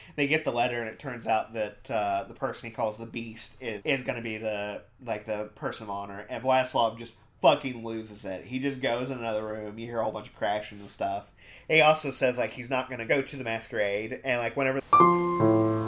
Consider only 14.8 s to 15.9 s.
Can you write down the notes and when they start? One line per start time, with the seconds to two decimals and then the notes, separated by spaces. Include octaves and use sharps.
14.93 D6
15.00 F3 C6
15.40 A2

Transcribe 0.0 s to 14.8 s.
They get the letter, and it turns out that uh, the person he calls the Beast is, is going to be the like the person of honor, and Vladislav just fucking loses it. He just goes in another room. You hear a whole bunch of crashing and stuff. He also says like he's not going to go to the masquerade, and like whenever